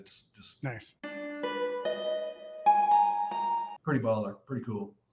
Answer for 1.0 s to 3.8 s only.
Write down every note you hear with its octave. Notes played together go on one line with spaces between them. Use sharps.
D4
B4
D#5
G#5
A#5
A#5